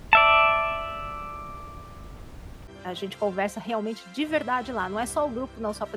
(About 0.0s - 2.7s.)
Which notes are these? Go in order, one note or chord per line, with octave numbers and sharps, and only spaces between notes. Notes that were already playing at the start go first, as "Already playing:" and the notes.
D5 E5 A5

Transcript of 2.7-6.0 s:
A gente conversa realmente de verdade lá, não é só o grupo, não só para